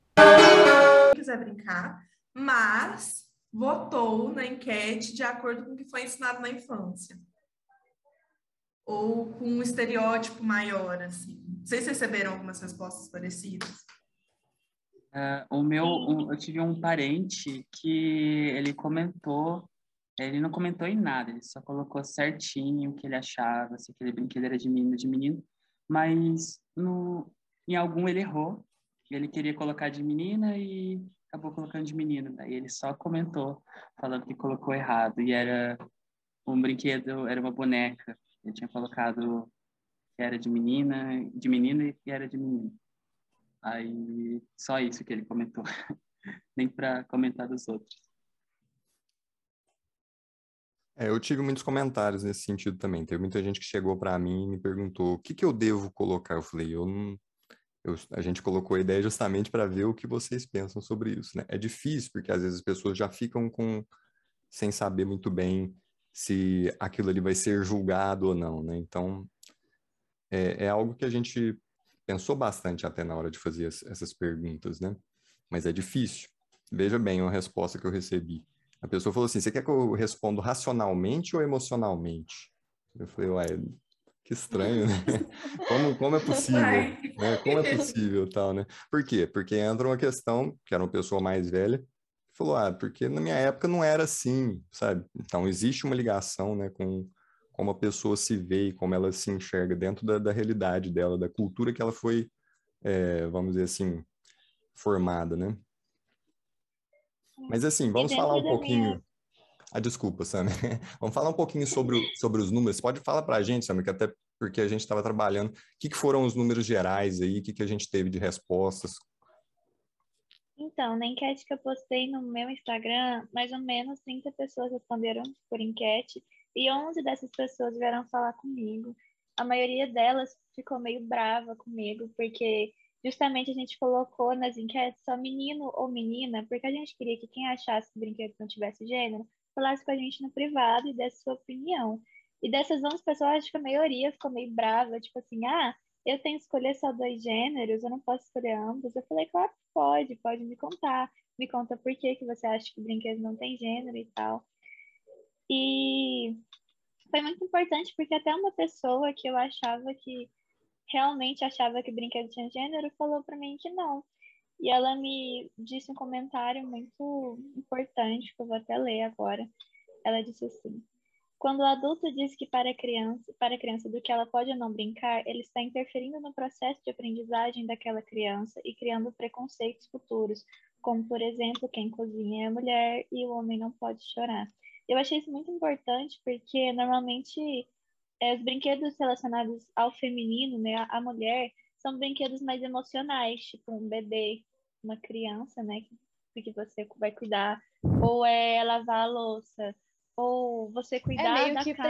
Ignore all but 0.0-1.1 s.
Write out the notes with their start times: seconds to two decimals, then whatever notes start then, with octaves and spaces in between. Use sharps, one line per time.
0.17 G3 D4
0.38 E4 F#4 G#4
0.65 C#4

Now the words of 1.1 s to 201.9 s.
quiser brincar, mas votou na enquete de acordo com o que foi ensinado na infância ou com um estereótipo maior, assim? Vocês receberam algumas respostas parecidas? Uh, o meu, um, eu tive um parente que ele comentou, ele não comentou em nada, ele só colocou certinho o que ele achava, se aquele brinquedo era de menino, de menino, mas no, em algum ele errou, ele queria colocar de menina e acabou colocando de menino, daí ele só comentou, falando que colocou errado, e era um brinquedo, era uma boneca, ele tinha colocado que era de menina, de menino e que era de menino. Aí só isso que ele comentou, nem para comentar dos outros. É, eu tive muitos comentários nesse sentido também. Teve muita gente que chegou para mim e me perguntou o que, que eu devo colocar. Eu falei, eu não. Eu, a gente colocou a ideia justamente para ver o que vocês pensam sobre isso, né? É difícil, porque às vezes as pessoas já ficam com sem saber muito bem se aquilo ali vai ser julgado ou não, né? Então, é, é algo que a gente pensou bastante até na hora de fazer as, essas perguntas, né? Mas é difícil. Veja bem a resposta que eu recebi. A pessoa falou assim: você quer que eu responda racionalmente ou emocionalmente? Eu falei, uai, que estranho, né? Como, como é possível? Né? Como é possível tal, né? Por quê? Porque entra uma questão, que era uma pessoa mais velha, falou, ah, porque na minha época não era assim, sabe? Então, existe uma ligação, né, com como a pessoa se vê e como ela se enxerga dentro da, da realidade dela, da cultura que ela foi, é, vamos dizer assim, formada, né? Mas assim, vamos falar um pouquinho... Ah, desculpa, Sammy. vamos falar um pouquinho sobre, sobre os números. Pode falar para a gente, Sammy, que até porque a gente estava trabalhando. O que, que, foram os números gerais aí? O que, que a gente teve de respostas? Então, na enquete que eu postei no meu Instagram, mais ou menos 30 pessoas responderam por enquete e 11 dessas pessoas vieram falar comigo. A maioria delas ficou meio brava comigo, porque justamente a gente colocou nas enquetes só menino ou menina, porque a gente queria que quem achasse que o brinquedo não tivesse gênero falasse com a gente no privado e desse sua opinião. E dessas 11 pessoas, acho que a maioria ficou meio brava, tipo assim, ah, eu tenho que escolher só dois gêneros, eu não posso escolher ambos. Eu falei, claro que pode, pode me contar. Me conta por que, que você acha que brinquedo não tem gênero e tal. E foi muito importante porque até uma pessoa que eu achava que realmente achava que brinquedo tinha gênero falou para mim que não. E ela me disse um comentário muito importante que eu vou até ler agora. Ela disse assim: quando o adulto diz que para a criança, para a criança do que ela pode ou não brincar, ele está interferindo no processo de aprendizagem daquela criança e criando preconceitos futuros, como por exemplo, quem cozinha é a mulher e o homem não pode chorar. Eu achei isso muito importante porque normalmente é, os brinquedos relacionados ao feminino, né, à mulher, são brinquedos mais emocionais, tipo um bebê, uma criança, né, que, que você vai cuidar, ou é lavar a louça ou você é cuidar é meio da que casa.